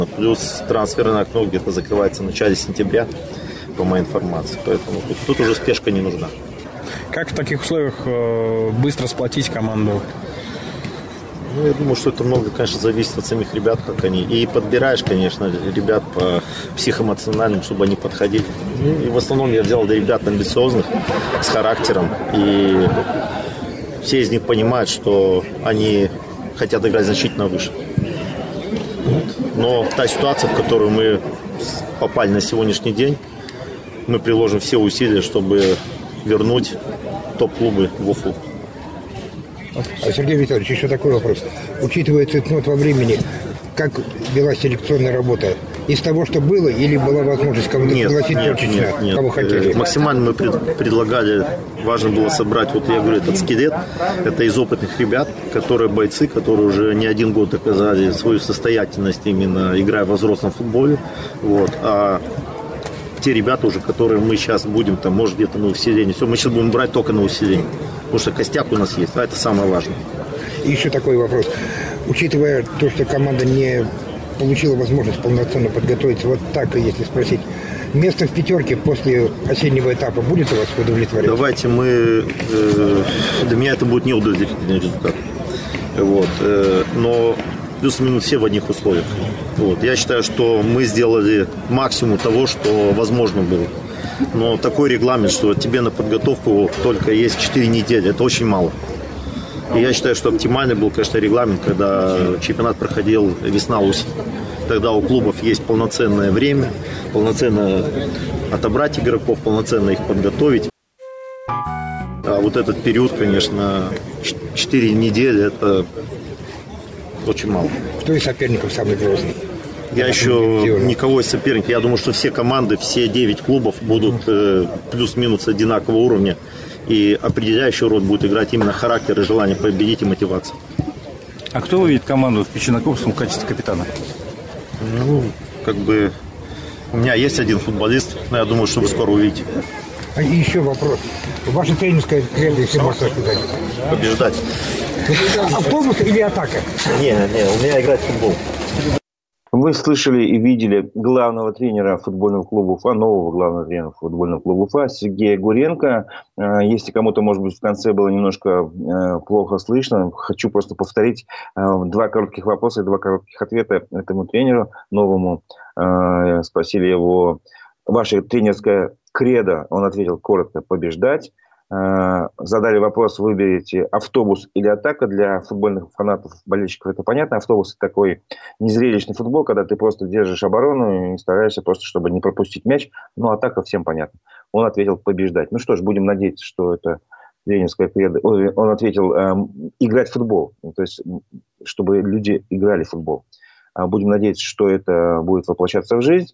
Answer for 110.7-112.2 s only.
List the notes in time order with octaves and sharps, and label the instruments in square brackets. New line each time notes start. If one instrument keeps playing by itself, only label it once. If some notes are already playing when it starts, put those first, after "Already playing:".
[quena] C5
[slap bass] A#2 C#3 [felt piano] G#5 B5 D6
[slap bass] D#2 [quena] F#5
[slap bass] C2 F#3